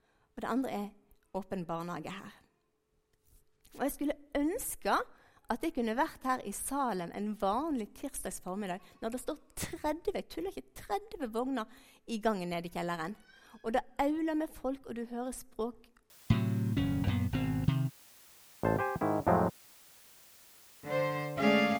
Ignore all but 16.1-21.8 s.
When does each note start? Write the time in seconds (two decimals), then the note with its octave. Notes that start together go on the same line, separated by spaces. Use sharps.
16.30 A2 C3 F#3
16.77 D#1 F#2 C#3 C#4
17.06 F#2 A#2 B3
17.32 G#1 B2 C4
17.68 C3 D#3
18.63 A1 C5 A5
18.79 G4 C5 G#5
19.01 G#2 D#3 E4
19.27 F2 A2 F3 F#3 G#3 C4
20.84 D3 C5
21.38 G#3 A3 C#4 G#4 D5 F5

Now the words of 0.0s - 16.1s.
og det andre er Åpen barnehage her. Og Jeg skulle ønske at jeg kunne vært her i Salem en vanlig tirsdags formiddag når det står 30 jeg tuller ikke, 30 vogner i gangen nede i kjelleren. Og det auler med folk, og du hører språk